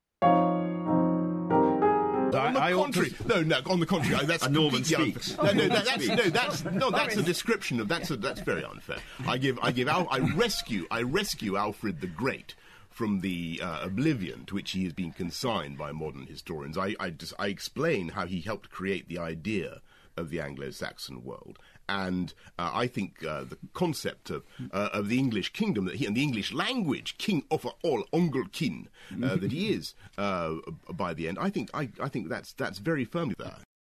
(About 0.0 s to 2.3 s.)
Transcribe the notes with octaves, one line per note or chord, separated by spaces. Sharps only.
F3 C4 D#4 C#5 F5
F3 C4 D#4
D#3 G3 C4 G4 A#4
G#4
G3 C4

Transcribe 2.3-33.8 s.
On the I, I ought to- contrary, no, no. On the contrary, that's A Norman completely speaks. unfair. No, no, A that, that's no, that's no, that's a description of that's a, that's very unfair. I give, I give, Al, I rescue, I rescue Alfred the Great from the uh, oblivion to which he has been consigned by modern historians. I, I just, I explain how he helped create the idea of the Anglo-Saxon world. And uh, I think uh, the concept of uh, of the English kingdom that he and the English language, king of all Angelcynn, uh, that he is uh, by the end. I think I, I think that's that's very firmly there.